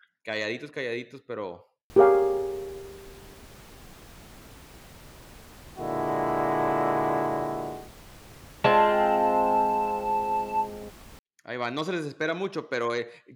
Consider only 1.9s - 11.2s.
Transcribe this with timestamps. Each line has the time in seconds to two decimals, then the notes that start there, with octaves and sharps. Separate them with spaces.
1.96 G4 G#4 A#4 C#5 F5 G#5
5.78 A#2 D3 G#3 E4 F#4
8.64 G#3 C4 F4 A5